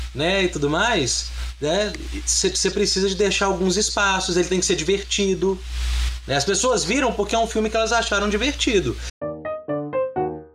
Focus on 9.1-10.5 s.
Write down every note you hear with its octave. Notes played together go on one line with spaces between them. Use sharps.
D#2 D5
D#5
D3 D5
C5
D#2 F#4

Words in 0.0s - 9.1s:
né, e tudo mais, né, você precisa de deixar alguns espaços, ele tem que ser divertido, né? As pessoas viram porque é um filme que elas acharam divertido.